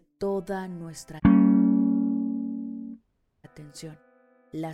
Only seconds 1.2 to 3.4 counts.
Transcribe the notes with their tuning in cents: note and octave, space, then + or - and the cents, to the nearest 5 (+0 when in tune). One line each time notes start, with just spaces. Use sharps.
G3 -35 A#3 -35 C#4 +0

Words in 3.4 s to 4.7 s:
atención, la